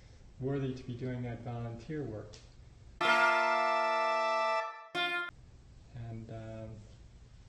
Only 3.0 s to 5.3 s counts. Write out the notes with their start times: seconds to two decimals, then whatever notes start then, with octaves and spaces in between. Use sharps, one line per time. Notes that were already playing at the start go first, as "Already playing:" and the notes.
3.01 A#3 F4 E5 A5 D6
4.95 F4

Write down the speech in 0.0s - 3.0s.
worthy to be doing that volunteer work.